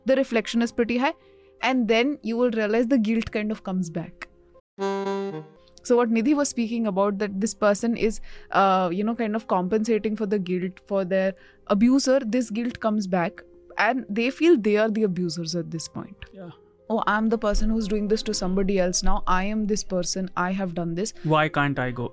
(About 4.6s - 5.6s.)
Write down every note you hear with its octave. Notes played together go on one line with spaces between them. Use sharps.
G3
G3
D#3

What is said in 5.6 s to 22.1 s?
so what nidhi was speaking about that this person is uh, you know kind of compensating for the guilt for their abuser this guilt comes back and they feel they are the abusers at this point Yeah. Oh i'm the person who's doing this to somebody else now i am this person i have done this Why can't I go?